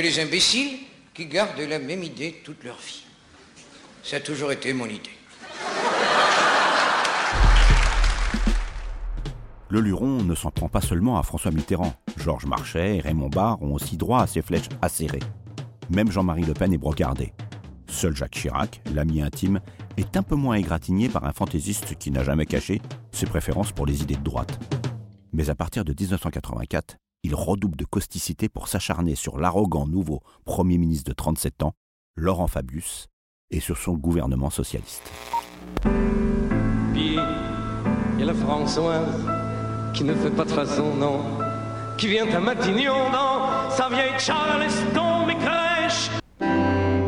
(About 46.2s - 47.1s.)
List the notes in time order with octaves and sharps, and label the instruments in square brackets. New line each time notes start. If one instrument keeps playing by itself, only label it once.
[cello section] F#2 E3 C4 [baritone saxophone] G3 [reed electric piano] D4 E4 G4